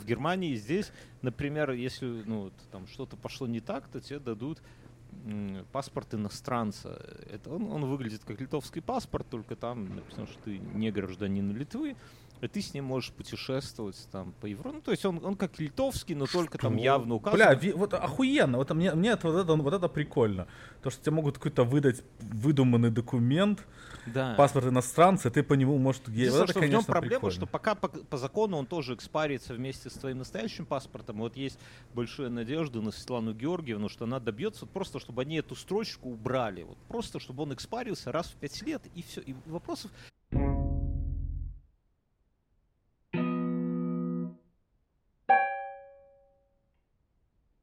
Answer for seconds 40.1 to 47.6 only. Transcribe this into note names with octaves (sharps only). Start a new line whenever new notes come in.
E1 C2 C#3
F3 B3 D#5
C#5 G5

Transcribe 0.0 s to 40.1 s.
В Германии здесь, например, если ну, там что-то пошло не так, то тебе дадут паспорт иностранца. Это он, он выглядит как литовский паспорт, только там написано, что ты не гражданин Литвы, и ты с ним можешь путешествовать там по Европе. Ну, то есть он, он как литовский, но только там явно указан. Бля, ви- вот охуенно, вот мне, мне это, вот, это, вот это прикольно. То, что тебе могут какой-то выдать выдуманный документ, да. паспорт иностранца, и ты по нему, может, е- Единственное, вот это, что в нем конечно, проблема, прикольно. что пока по, по закону он тоже экспарится вместе с твоим настоящим паспортом. Вот есть большие надежды на Светлану Георгиевну, что она добьется просто, чтобы они эту строчку убрали. Вот просто, чтобы он экспарился раз в пять лет, и все. И вопросов